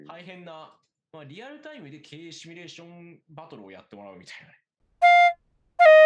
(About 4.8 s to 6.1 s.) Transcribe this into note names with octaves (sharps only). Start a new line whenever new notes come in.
F5
F5
D#5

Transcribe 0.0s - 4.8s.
大変な、まあ、リアルタイムで経営シミュレーションバトルをやってもらうみたいなね